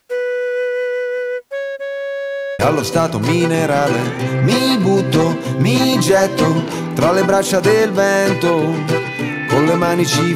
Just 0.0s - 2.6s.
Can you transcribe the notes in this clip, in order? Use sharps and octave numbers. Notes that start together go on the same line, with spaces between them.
B4
C#5
C#5